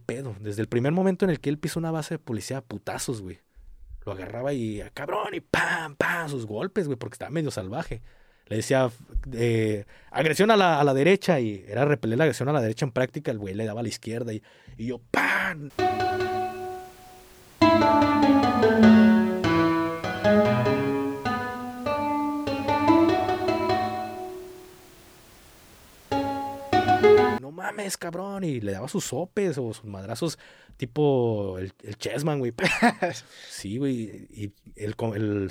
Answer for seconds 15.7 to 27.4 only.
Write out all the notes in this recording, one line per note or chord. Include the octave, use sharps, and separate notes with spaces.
F#4
F#4
F#4
E4
D4
D4
C#4
B3
A3
F#3
E3
F#3
G#3
B2
C#3
B3
D4
C#4
D4
E4
F#4
F#4
E4
F#4
C#4
F#4
F#4
G#4
B3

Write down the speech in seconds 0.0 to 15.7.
pedo. Desde el primer momento en el que él pisó una base de policía a putazos, güey. Lo agarraba y cabrón y pam, pam, sus golpes, güey, porque estaba medio salvaje. Le decía eh, agresión a la, a la derecha y era repeler la agresión a la derecha en práctica. El güey le daba a la izquierda y, y yo, ¡pam!